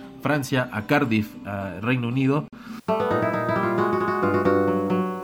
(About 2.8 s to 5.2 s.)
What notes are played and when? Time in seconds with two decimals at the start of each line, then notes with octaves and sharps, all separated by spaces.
2.88 G3 A3
3.00 B3
3.11 A#2 D#4
3.22 E4
3.33 A#2 D#4
3.49 E4
3.56 G3
3.63 F4
3.78 G#3 F#4
3.93 F#4
4.00 G#3
4.08 F#4
4.22 G2 F4
4.34 F#4
4.45 G2 F#4
4.68 F#3
4.90 F#3